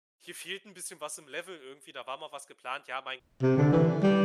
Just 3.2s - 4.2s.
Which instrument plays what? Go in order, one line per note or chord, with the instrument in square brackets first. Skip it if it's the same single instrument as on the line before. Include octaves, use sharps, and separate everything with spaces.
[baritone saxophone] C3
D3
E3
G3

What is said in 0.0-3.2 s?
hier fehlt ein bisschen was im Level irgendwie, da war mal was geplant, ja, mein